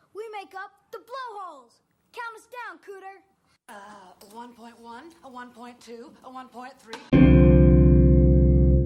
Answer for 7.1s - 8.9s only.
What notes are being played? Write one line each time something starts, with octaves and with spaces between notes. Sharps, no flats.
C2 D3 F3 C4